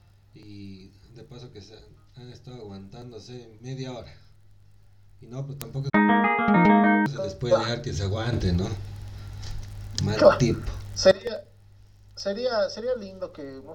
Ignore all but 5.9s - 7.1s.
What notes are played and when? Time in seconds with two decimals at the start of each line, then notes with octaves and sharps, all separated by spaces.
5.94 G#3 D#4
6.09 A#3
6.24 G#4
6.39 A#3
6.48 G#3
6.54 F3 D#4
6.65 G#3 A#3
6.84 D#4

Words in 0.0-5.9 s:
y de paso que se han, han estado aguantándose media hora y no pues tampoco